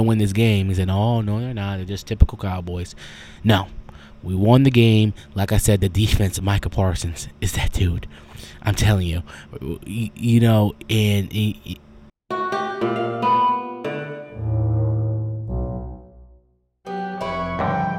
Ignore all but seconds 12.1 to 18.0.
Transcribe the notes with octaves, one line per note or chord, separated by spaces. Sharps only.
F#4
G4
A#2
F5
B3
D3
D#2 A2
B1
F#3 B3 G4
F1 E4 B4 C#5
C#2 G#2 D3 F3 G3 G5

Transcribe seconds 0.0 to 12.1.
to win this game. He said, "Oh no, they're not. They're just typical Cowboys." No, we won the game. Like I said, the defense, Micah Parsons, is that dude. I'm telling you, you, you know, and, and